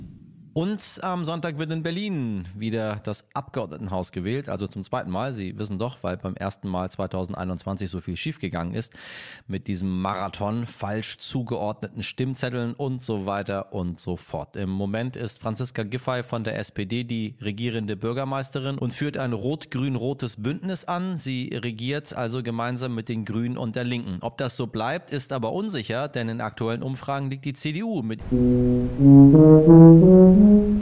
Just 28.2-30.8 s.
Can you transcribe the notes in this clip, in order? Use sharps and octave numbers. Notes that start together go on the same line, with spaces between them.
B2
C#3
D#3
E3
F#3
G#3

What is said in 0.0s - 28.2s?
Und am Sonntag wird in Berlin wieder das Abgeordnetenhaus gewählt, also zum zweiten Mal. Sie wissen doch, weil beim ersten Mal 2021 so viel schiefgegangen ist mit diesem Marathon, falsch zugeordneten Stimmzetteln und so weiter und so fort. Im Moment ist Franziska Giffey von der SPD die regierende Bürgermeisterin und führt ein rot-grün-rotes Bündnis an. Sie regiert also gemeinsam mit den Grünen und der Linken. Ob das so bleibt, ist aber unsicher, denn in aktuellen Umfragen liegt die CDU mit